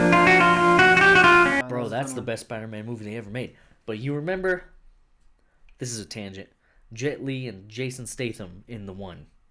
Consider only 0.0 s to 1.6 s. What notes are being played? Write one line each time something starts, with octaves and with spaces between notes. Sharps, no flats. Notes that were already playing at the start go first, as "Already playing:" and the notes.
Already playing: F3 A#3 D4
F4
F#4
F4
F4
F#4
F#4
G4
F#4
F4
C#4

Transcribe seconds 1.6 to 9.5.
one. Bro, was that's the one. best Spider-Man movie they ever made. But you remember? This is a tangent. Jet Li and Jason Statham in the one.